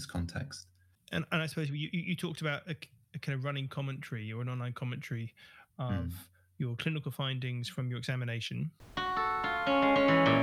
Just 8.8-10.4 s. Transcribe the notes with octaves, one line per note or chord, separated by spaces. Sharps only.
F#4
A4
F4
C#4
G#3
C#4
E3
A#2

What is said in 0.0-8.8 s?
context? And, and I suppose you, you talked about a, a, kind of running commentary or an online commentary of mm. your clinical findings from your examination,